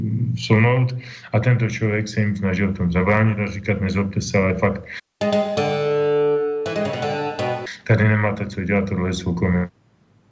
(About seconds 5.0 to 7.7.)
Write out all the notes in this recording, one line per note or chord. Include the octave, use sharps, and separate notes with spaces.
G#3
G#3
D3
E3
G#3
C#3
B2
D3
B2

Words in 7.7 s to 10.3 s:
tady nemáte co dělat, tohle je soukromé